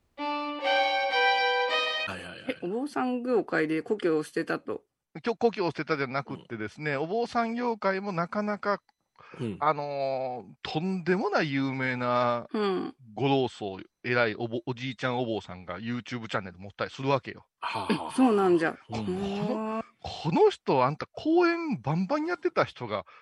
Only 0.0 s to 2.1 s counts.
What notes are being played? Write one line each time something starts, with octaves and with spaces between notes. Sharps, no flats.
D4
C#5 G5
B4 G5
D#5